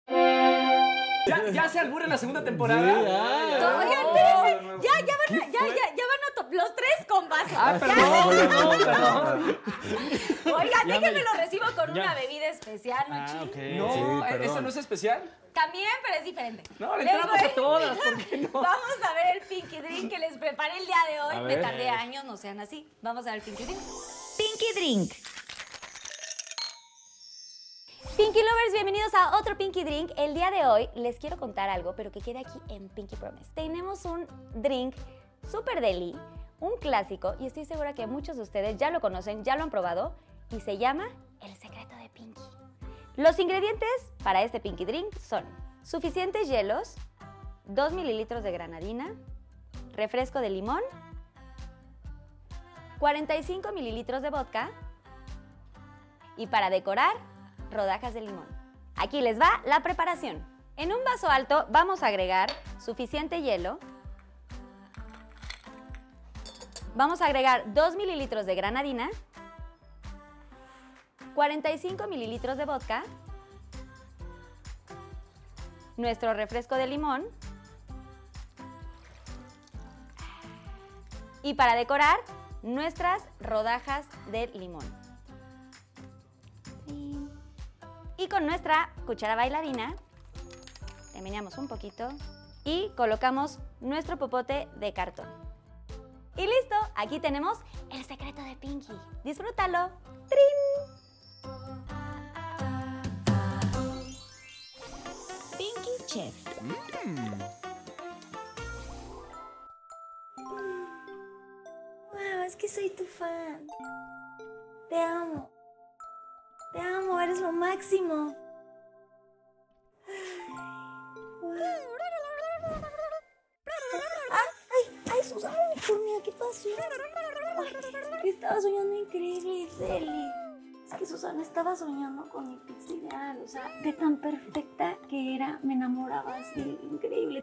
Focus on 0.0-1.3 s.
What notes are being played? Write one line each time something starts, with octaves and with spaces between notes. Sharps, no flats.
C4 F4 G5